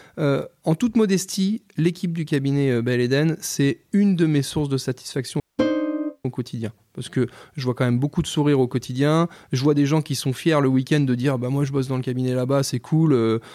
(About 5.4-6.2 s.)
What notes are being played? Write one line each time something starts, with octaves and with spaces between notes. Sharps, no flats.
D4 D#4 C5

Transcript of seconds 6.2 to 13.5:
au quotidien parce que je vois quand même beaucoup de sourires au quotidien. Je vois des gens qui sont fiers le week-end de dire bah moi je bosse dans le cabinet là-bas, c'est cool, euh,